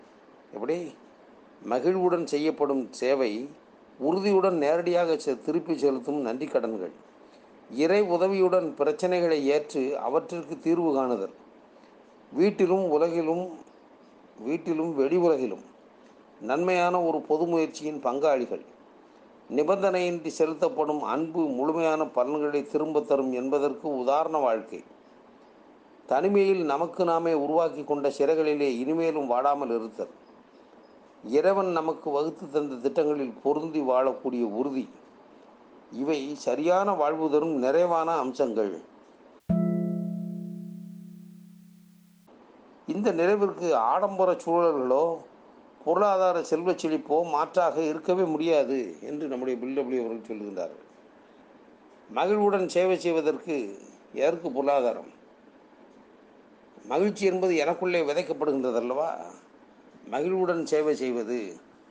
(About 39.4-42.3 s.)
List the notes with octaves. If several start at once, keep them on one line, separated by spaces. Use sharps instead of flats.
F3 G#3 E5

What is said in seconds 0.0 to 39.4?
எப்படி? மகிழ்வுடன் செய்யப்படும் சேவை உறுதியுடன் நேரடியாக திருப்பி செலுத்தும் நன்றி கடன்கள். இறை உதவியுடன் பிரச்சனைகளை ஏற்று அவற்றிற்கு தீர்வு காணுதல். வீட்டிலும் உலகிலும் வீட்டிலும் வெளி உலகிலும் நன்மையான ஒரு பொது முயற்சியின் பங்காளிகள். நிபந்தனையின்றி செலுத்தப்படும் அன்பு முழுமையான பலன்களை திரும்ப தரும் என்பதற்கு உதாரண வாழ்க்கை. தனிமையில் நமக்கு நாமே உருவாக்கி கொண்ட சிறைகளிலே இனிமேலும் வாடாமல் இருத்தல். இறைவன் நமக்கு வகுத்து தந்த திட்டங்களில் பொருந்தி வாழக்கூடிய உறுதி. இவை சரியான வாழ்வு தரும் நிறைவான அம்சங்கள்.